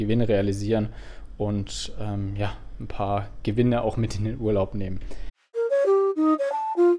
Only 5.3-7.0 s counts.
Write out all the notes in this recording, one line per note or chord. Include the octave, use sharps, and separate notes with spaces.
A#4
C#5
G4
D#4
C#5
A5
F4